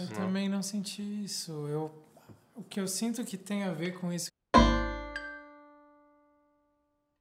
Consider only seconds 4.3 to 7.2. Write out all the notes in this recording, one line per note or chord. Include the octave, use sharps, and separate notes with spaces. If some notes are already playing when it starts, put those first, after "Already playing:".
G#1 A#3 D4 E4 C5
G6